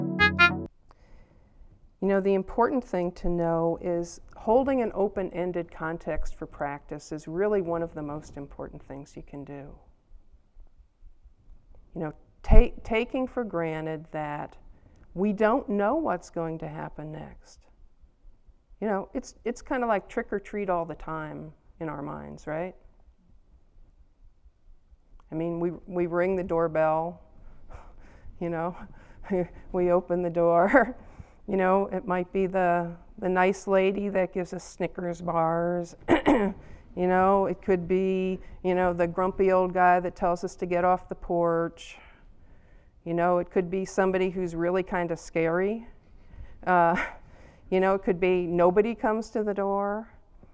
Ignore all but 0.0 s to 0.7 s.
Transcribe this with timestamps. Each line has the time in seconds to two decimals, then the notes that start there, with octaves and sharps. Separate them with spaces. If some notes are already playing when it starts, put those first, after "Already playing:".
Already playing: D3 F#3 B3 E4
0.20 F2 G#4
0.40 F4
0.49 D3 F#3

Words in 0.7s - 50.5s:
you know, the important thing to know is holding an open ended context for practice is really one of the most important things you can do. You know, taking for granted that we don't know what's going to happen next. You know, it's, it's kind of like trick or treat all the time in our minds, right? I mean, we, we ring the doorbell, you know, we open the door. You know, it might be the, the nice lady that gives us Snickers bars. you know, it could be, you know, the grumpy old guy that tells us to get off the porch. You know, it could be somebody who's really kind of scary. Uh, you know, it could be nobody comes to the door.